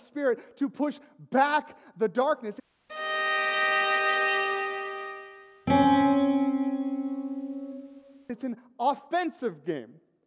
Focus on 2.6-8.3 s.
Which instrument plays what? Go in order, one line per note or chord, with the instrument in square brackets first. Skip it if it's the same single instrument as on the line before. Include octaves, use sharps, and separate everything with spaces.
[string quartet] G4 D#5
[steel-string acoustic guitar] C4 C#4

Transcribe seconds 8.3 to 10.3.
It's an offensive game.